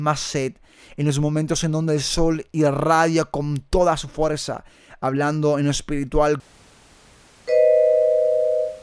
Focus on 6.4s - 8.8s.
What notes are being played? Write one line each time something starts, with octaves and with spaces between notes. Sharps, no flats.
B4 C5 D#5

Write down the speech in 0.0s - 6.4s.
más sed, en los momentos en donde el sol irradia con toda su fuerza, hablando en lo espiritual,